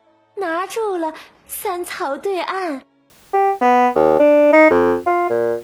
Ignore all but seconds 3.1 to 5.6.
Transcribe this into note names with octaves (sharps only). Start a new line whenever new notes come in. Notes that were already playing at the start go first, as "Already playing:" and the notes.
G4
B3
D#2
D4
D#4
F2
F4
A#2